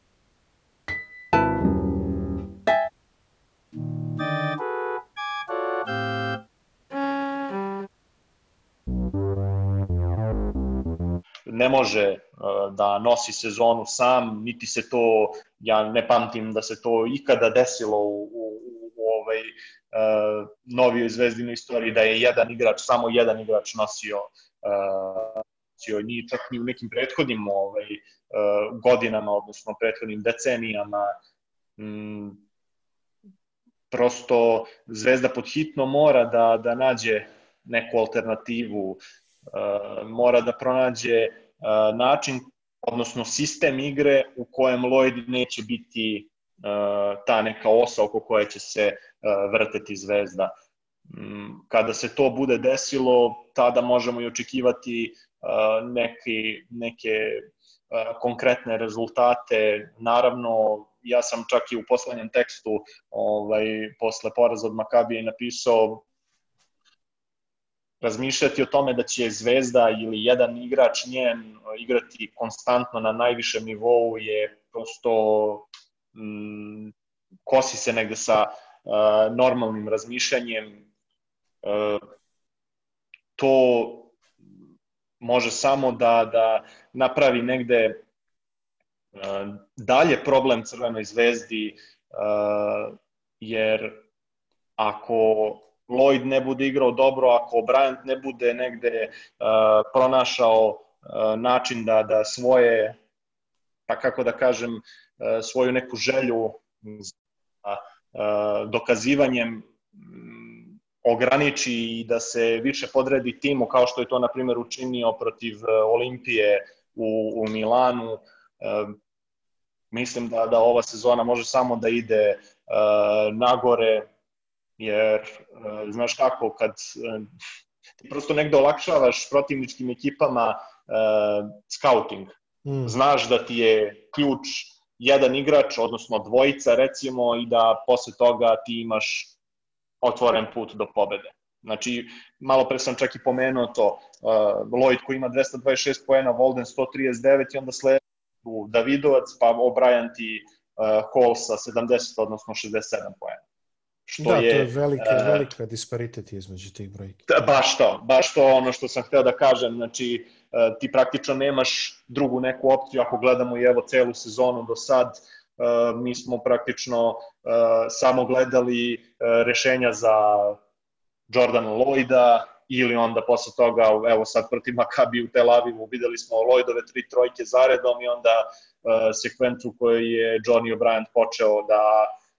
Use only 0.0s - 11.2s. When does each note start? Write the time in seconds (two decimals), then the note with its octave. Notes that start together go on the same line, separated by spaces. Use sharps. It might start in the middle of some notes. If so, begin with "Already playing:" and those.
0.88 B6
1.33 G#1 E4 B4 A5
1.60 D#1 F#2
2.67 E5 G5 G#5 A6
3.75 A#2 D#3
4.19 D3 D#3 D5 D#5 G5 A6
4.59 F#4 G#4 A4 B4
5.17 G#5 D6 G#6
5.49 F4 F#4 A4 C#5 D5 F#5
5.87 A2 C4 G4 F5 E6 G6
6.93 C#4
7.52 G3
8.87 B1
9.14 G2
9.36 G2
9.89 F2
10.17 A2
10.32 G#1
10.55 C2
10.85 E2
10.99 F2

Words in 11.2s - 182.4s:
ne može uh, da nosi sezonu sam, niti se to, ja ne pamtim da se to ikada desilo u, u, ovaj uh, novijoj zvezdinoj istoriji, da je jedan igrač, samo jedan igrač nosio uh, nosio ni čak ni u nekim prethodnim ovaj, uh, godinama, odnosno prethodnim decenijama. Mm, prosto Zvezda pod hitno mora da, da nađe neku alternativu, uh, mora da pronađe uh, način, odnosno sistem igre u kojem Lloyd neće biti ta neka osa oko koje će se uh, vrteti Zvezda. Um, kada se to bude desilo, tada možemo i očekivati uh, neki, neke konkretne rezultate. Naravno, ja sam čak i u poslednjem tekstu ovaj, posle poraza od Makabije napisao razmišljati o tome da će Zvezda ili jedan igrač njen igrati konstantno na najvišem nivou je prosto mm, kosi se negde sa uh, normalnim razmišljanjem. Uh, to može samo da, da napravi negde dalje problem Crvenoj zvezdi, jer ako Lloyd ne bude igrao dobro, ako Bryant ne bude negde pronašao način da, da svoje, pa kako da kažem, svoju neku želju za dokazivanjem ograniči i da se više podredi timu kao što je to na primjer učinio protiv Olimpije u, u Milanu mislim da, da ova sezona može samo da ide uh, nagore, jer uh, znaš kako, kad uh, ti prosto negde olakšavaš protivničkim ekipama uh, scouting. Mm. Znaš da ti je ključ jedan igrač, odnosno dvojica recimo, i da posle toga ti imaš otvoren put do pobede. Znači, malo pre sam čak i pomenuo to, uh, Lloyd koji ima 226 poena, Volden 139 i onda slede tu Davidovac, pa O'Brien ti uh, Hall sa 70, odnosno 67 poena. Što da, je, to je velika, uh, velika disparitet između tih brojki. Da, baš to, baš to ono što sam hteo da kažem, znači uh, ti praktično nemaš drugu neku opciju ako gledamo i evo celu sezonu do sad, uh, mi smo praktično uh, samo gledali uh, rešenja za Jordana Lloyda, ili onda posle toga, evo sad protiv Makabi u Tel Avivu, videli smo Lloydove tri trojke zaredom i onda uh, sekvencu koju je Johnny O'Brien počeo da